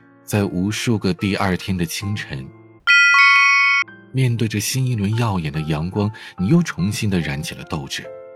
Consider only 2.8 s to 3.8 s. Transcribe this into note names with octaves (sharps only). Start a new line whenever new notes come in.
F6 B6 D#7
C#6 C#7
D#7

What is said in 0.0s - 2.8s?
在无数个第二天的清晨。